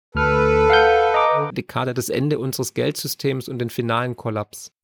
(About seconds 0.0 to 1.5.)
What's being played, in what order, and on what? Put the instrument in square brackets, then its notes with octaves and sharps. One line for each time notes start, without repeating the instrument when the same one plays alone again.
[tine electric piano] D2 F6 [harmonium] A4 B4
[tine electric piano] F5 F#5 G6
D#5 A#5 D6
[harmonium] D3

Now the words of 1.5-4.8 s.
Dekade das Ende unseres Geldsystems und den finalen Kollaps.